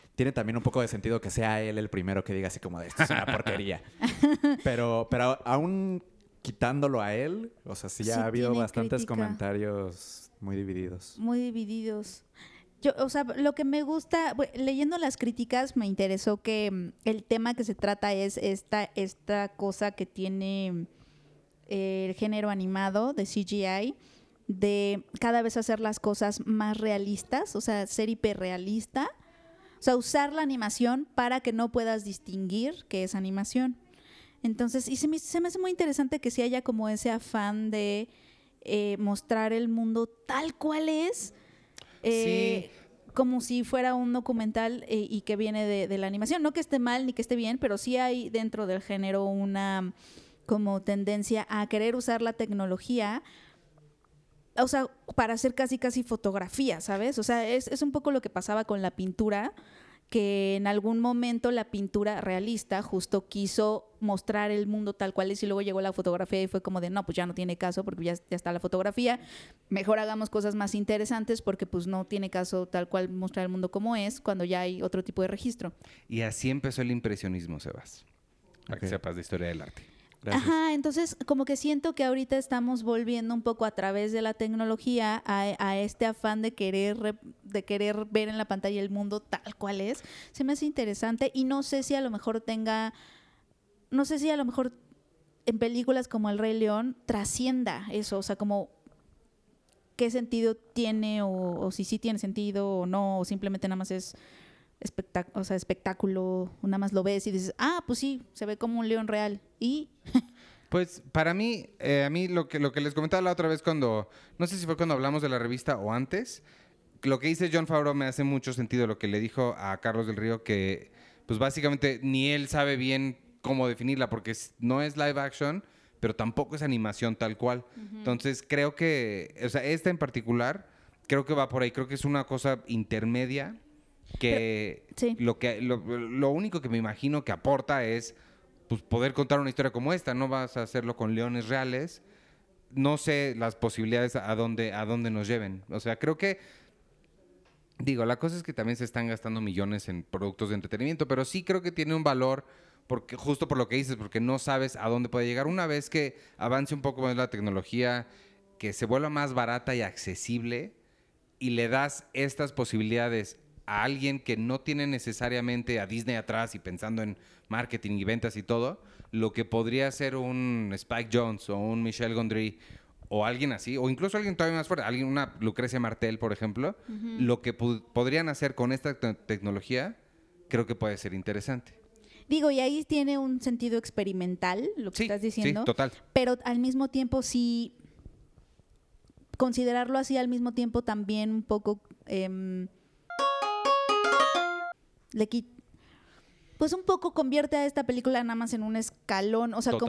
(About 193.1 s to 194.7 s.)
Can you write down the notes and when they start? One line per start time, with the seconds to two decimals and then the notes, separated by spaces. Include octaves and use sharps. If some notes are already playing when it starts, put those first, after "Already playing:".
Already playing: F5
193.19 C#5
193.42 G#4
193.65 C#5
193.89 G#4
194.04 F5
194.12 C#5
194.20 D#5
194.35 F4 F5